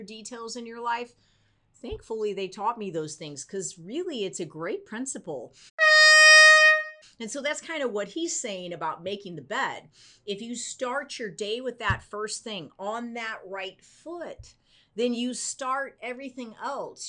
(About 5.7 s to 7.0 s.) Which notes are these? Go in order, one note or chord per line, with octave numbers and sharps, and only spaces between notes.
D#5